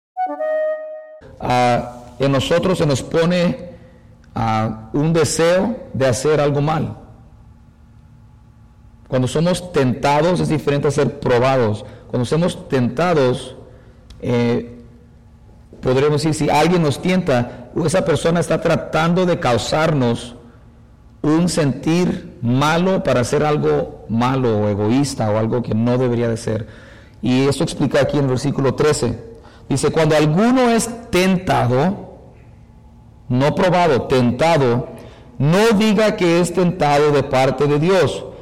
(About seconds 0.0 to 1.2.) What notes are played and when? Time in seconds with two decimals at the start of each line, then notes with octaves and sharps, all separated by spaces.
0.17 F#5
0.28 D4
0.39 D#5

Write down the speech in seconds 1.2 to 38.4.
ah, en nosotros se nos pone un deseo de hacer algo mal. Cuando somos tentados es diferente a ser probados. Cuando somos tentados, eh, podríamos decir, si alguien nos tienta, esa persona está tratando de causarnos un sentir malo para hacer algo malo o egoísta o algo que no debería de ser. Y eso explica aquí en el versículo 13. Dice, cuando alguno es tentado, no probado, tentado, no diga que es tentado de parte de Dios,